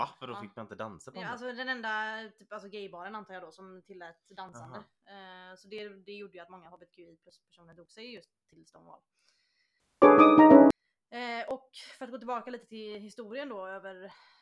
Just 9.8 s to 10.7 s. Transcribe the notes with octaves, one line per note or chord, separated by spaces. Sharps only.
D4 G#4 A4 B4 C#5 D6
D#4 D6 D#6
D#4 A#5
C#4 D4 G#4 B4 C#5 E5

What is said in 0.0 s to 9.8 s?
Va? För då Ja. fick man inte dansa på Ja, den? alltså den enda typ, alltså gaybaren antar jag då som tillät dansande. Så det, det gjorde ju att många HBTQI plus personer drog sig just till Stonewall.